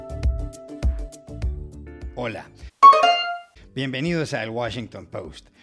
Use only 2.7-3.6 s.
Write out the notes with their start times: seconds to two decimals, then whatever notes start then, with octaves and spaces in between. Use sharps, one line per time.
2.83 C#6
2.93 D#5
3.03 F5